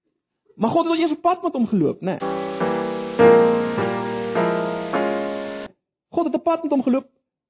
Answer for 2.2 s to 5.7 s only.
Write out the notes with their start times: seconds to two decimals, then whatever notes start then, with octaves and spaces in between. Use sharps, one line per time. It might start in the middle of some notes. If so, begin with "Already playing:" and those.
Already playing: E3 G3 C#4 G4 C#5
2.60 E3 G3 A#3
3.19 A#2 F3 G#3 A#3 C4
3.77 A#2 G3 A#3
4.35 F3 G#3 E4 A#4
4.93 G#3 C#4 F4